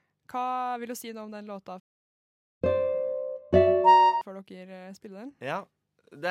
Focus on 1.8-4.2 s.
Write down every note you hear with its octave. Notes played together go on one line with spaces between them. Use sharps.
C5 D5
F#4 D5 E5
A#5